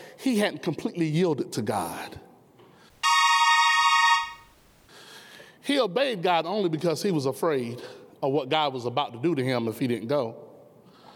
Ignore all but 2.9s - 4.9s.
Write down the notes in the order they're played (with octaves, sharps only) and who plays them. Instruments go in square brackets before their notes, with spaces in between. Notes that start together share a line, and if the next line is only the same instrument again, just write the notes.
[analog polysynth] A#5 C#6 D#6 A#6